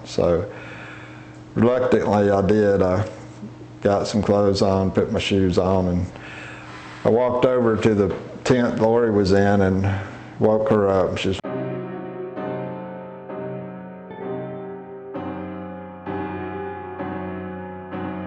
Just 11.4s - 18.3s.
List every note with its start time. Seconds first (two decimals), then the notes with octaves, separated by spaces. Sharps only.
11.44 C3 F#3 C4 D#4 G4
11.52 F#4
11.59 E4
11.67 F#4
11.90 F#4
11.97 E4
12.04 F#4
12.36 C3 F#3 C4 D#4 A4
13.29 C3 F#3 C4 D#4
14.11 A4
14.21 C3 F#3 C4 D#4 G4
15.14 F#2 D#3 F#3 C4
16.06 F#2 D#3 F#3 C4 G4
16.30 F#4
16.40 F#4
16.53 G4
16.76 F#4
16.99 F#2 D#3 F#3 C4
17.91 F#2 D#3 F#3 C4